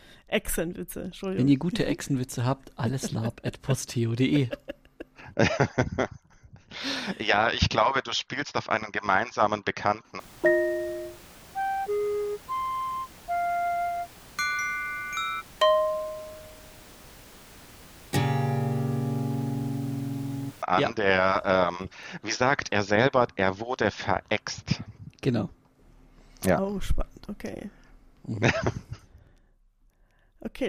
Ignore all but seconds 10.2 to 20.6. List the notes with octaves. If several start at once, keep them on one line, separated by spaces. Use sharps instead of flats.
F4 D#5 A#6
G5
G#4
C6
F5
D6 F#6 C7 D7
C7
E6 D7
D#5 C6
A#2 C#3 G4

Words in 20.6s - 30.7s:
an, ja. der, ähm, wie sagt er selber, er wurde verext. Genau. Ja. Oh, spannend, okay. Mhm. okay,